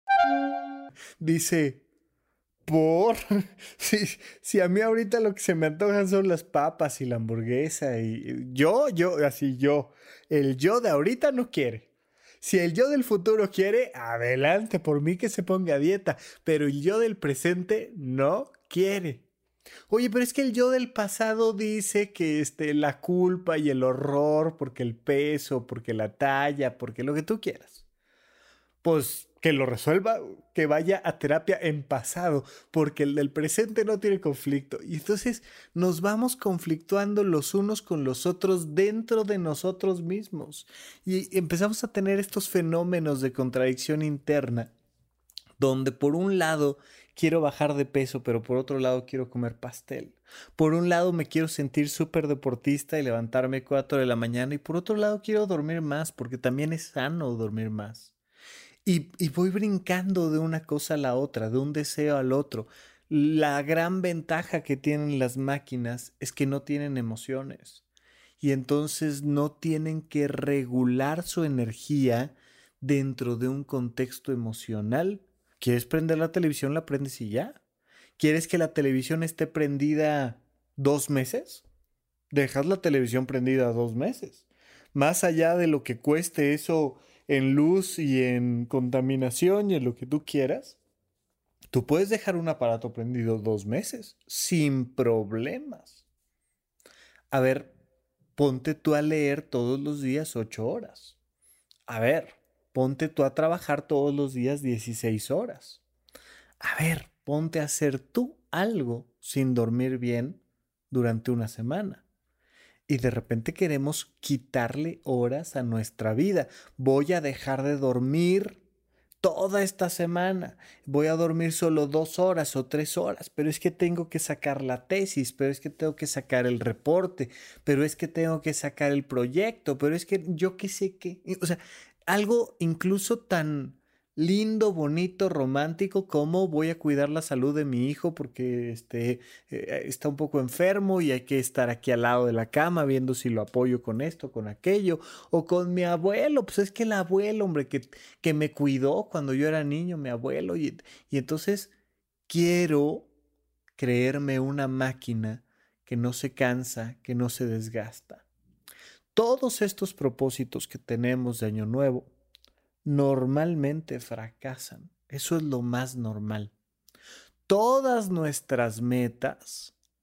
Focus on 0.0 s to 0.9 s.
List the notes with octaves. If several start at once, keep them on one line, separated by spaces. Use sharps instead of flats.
G5
F5
C#4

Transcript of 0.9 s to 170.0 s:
dice, por, si, si a mí ahorita lo que se me antojan son las papas y la hamburguesa y yo, yo, así yo, el yo de ahorita no quiere. Si el yo del futuro quiere, adelante, por mí que se ponga a dieta, pero el yo del presente no quiere. Oye, pero es que el yo del pasado dice que este, la culpa y el horror, porque el peso, porque la talla, porque lo que tú quieras. Pues que lo resuelva, que vaya a terapia en pasado, porque el del presente no tiene conflicto. Y entonces nos vamos conflictuando los unos con los otros dentro de nosotros mismos. Y empezamos a tener estos fenómenos de contradicción interna, donde por un lado quiero bajar de peso, pero por otro lado quiero comer pastel. Por un lado me quiero sentir súper deportista y levantarme 4 de la mañana, y por otro lado quiero dormir más, porque también es sano dormir más. Y, voy brincando de una cosa a la otra, de un deseo al otro. La gran ventaja que tienen las máquinas es que no tienen emociones y entonces no tienen que regular su energía dentro de un contexto emocional. ¿Quieres prender la televisión? La prendes y ya. ¿Quieres que la televisión esté prendida dos meses? Dejas la televisión prendida dos meses. Más allá de lo que cueste eso en luz y en contaminación y en lo que tú quieras, tú puedes dejar un aparato prendido dos meses sin problemas. A ver, ponte tú a leer todos los días ocho horas. A ver, ponte tú a trabajar todos los días 16 horas. A ver, ponte a hacer tú algo sin dormir bien durante una semana y de repente queremos quitarle horas a nuestra vida. Voy a dejar de dormir toda esta semana. Voy a dormir solo dos horas o tres horas, pero es que tengo que sacar la tesis, pero es que tengo que sacar el reporte, pero es que tengo que sacar el proyecto, pero es que yo qué sé qué. O sea, algo incluso tan lindo, bonito, romántico, como voy a cuidar la salud de mi hijo porque este, eh, está un poco enfermo y hay que estar aquí al lado de la cama viendo si lo apoyo con esto, con aquello, o con mi abuelo, pues es que el abuelo, hombre, que, que me cuidó cuando yo era niño, mi abuelo, y, y entonces quiero creerme una máquina que no se cansa, que no se desgasta. Todos estos propósitos que tenemos de Año Nuevo, normalmente fracasan. Eso es lo más normal. Todas nuestras metas,